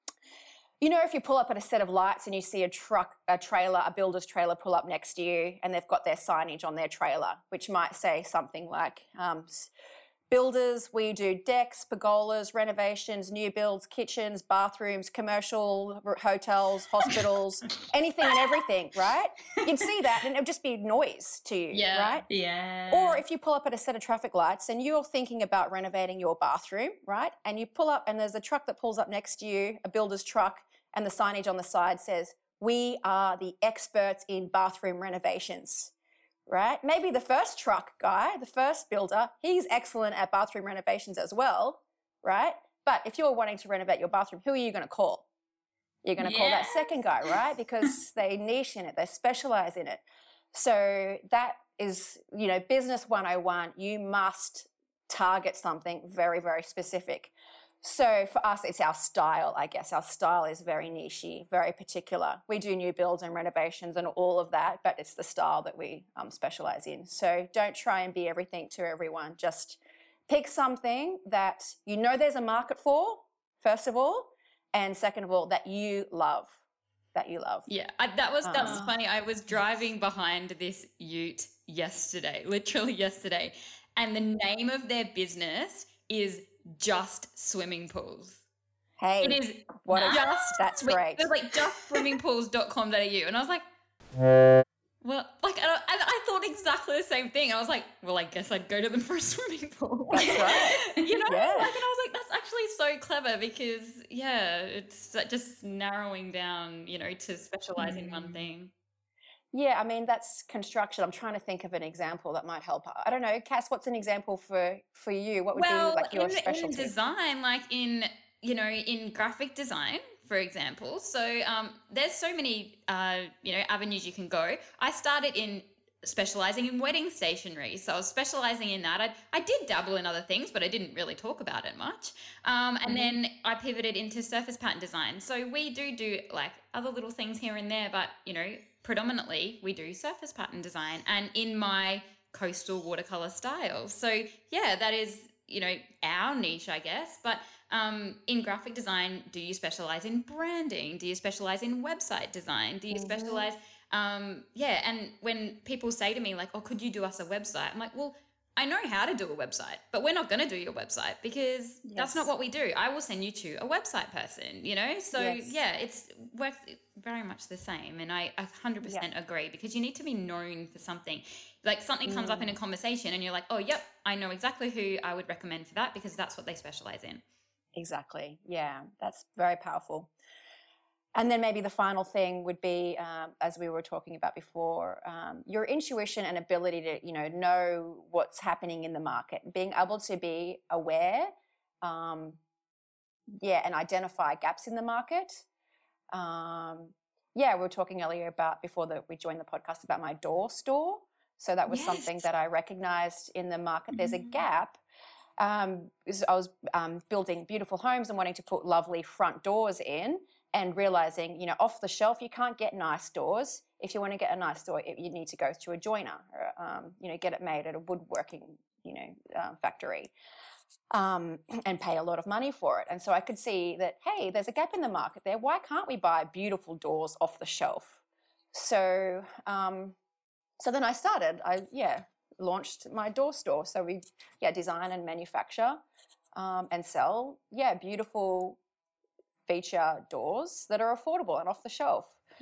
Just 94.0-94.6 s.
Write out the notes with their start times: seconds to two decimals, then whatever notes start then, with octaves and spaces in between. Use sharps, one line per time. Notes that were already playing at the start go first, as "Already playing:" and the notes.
94.15 C3